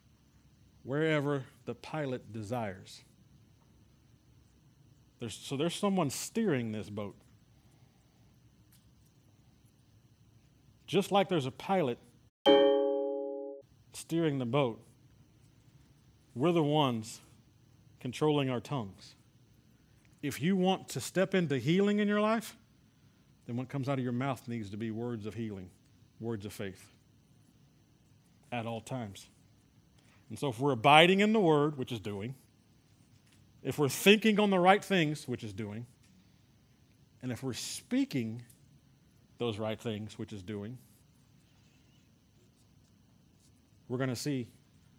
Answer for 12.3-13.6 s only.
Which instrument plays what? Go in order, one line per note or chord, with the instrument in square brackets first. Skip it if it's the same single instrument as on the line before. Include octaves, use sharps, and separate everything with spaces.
[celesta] D4 E4 G#4 C#5 G#5 G7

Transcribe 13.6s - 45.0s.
steering the boat, we're the ones controlling our tongues. If you want to step into healing in your life, then what comes out of your mouth needs to be words of healing, words of faith at all times. And so, if we're abiding in the Word, which is doing, if we're thinking on the right things, which is doing, and if we're speaking those right things, which is doing, we're going to see